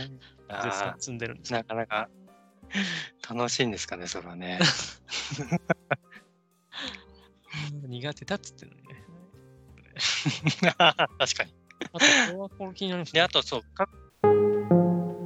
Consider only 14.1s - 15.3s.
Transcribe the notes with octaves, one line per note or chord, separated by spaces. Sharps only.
G#2 G#4
F3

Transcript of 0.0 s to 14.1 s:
絶あ賛積んでるんですなかなか楽しいんですかね、それはね。苦手だっつってるのにね。確かに。あと、これはこれ気になりますで、ねあと、そう、か